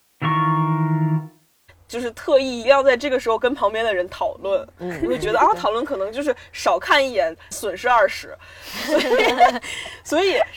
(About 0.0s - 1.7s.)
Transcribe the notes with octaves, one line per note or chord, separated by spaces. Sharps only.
D#3 E3 F4 A#4 C#6